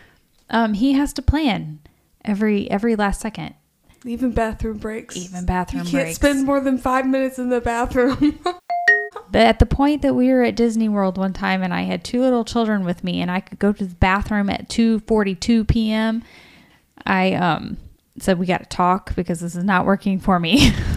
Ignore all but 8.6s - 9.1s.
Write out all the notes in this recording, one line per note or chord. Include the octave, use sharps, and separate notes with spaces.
F5
G#4 A#6